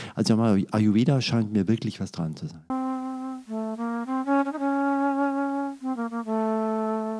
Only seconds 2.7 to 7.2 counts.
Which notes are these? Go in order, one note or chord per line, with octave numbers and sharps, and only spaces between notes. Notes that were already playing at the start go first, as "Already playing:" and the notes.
Already playing: C4
A3
A#3
C4
C#4
C#4
D#4
C#4
C4
A#3
A#3
A3